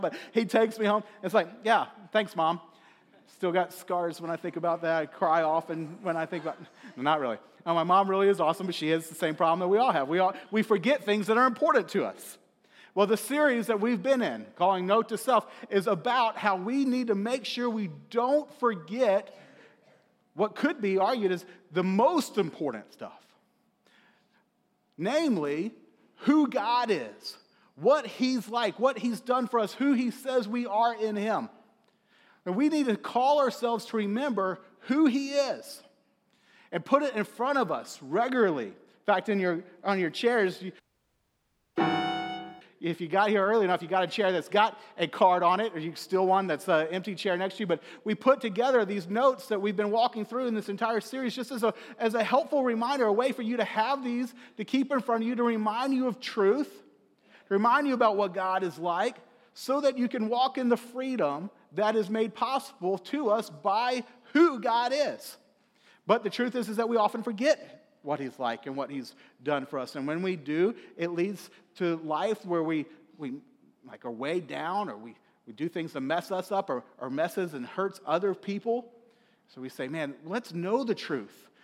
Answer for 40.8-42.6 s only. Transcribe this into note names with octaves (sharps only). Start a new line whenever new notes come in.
G2 D#3 E3 F#5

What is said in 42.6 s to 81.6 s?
if you got here early enough, you got a chair that's got a card on it, or you still one that's an empty chair next to you. But we put together these notes that we've been walking through in this entire series just as a, as a helpful reminder, a way for you to have these to keep in front of you to remind you of truth, to remind you about what God is like, so that you can walk in the freedom that is made possible to us by who God is. But the truth is, is that we often forget what he's like and what he's done for us. And when we do, it leads to life where we, we like are way down or we, we do things to mess us up or, or messes and hurts other people. So we say, man, let's know the truth.